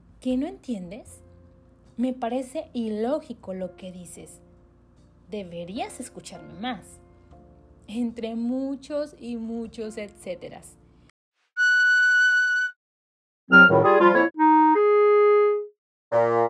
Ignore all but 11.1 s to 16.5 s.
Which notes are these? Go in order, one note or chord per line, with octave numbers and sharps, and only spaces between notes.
F#6
C2 F#3 C4 F6
C#2 F#2 A2 D#3 G3
G3 F4 G#4
F3 G3 F4
F2 A#3 E4 C#5
D#4
G#4
A#2